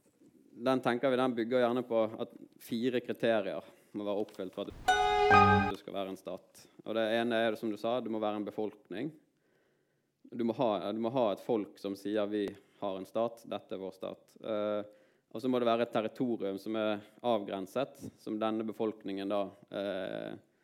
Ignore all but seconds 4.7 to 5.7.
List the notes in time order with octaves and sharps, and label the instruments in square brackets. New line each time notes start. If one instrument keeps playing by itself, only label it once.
[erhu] G#4 [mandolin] F#5
[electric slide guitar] G2 D4 G#5 [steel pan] G5 D#6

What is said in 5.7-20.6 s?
du skal være en stat. Og Det ene er som du sa, du må være en befolkning. Du må ha, du må ha et folk som sier 'vi har en stat', dette er vår stat. Uh, og så må det være et territorium som er avgrenset, som denne befolkningen da eh,